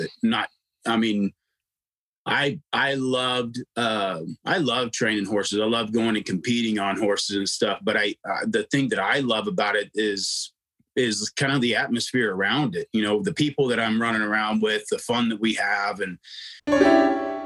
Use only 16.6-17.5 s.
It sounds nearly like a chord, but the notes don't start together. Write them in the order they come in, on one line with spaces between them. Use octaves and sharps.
D4 C#5 C#4 G4 E4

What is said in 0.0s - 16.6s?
it. Not i mean I I loved uh, I love training horses. I love going and competing on horses and stuff. But I uh, the thing that I love about it is is kind of the atmosphere around it. You know, the people that I'm running around with, the fun that we have, and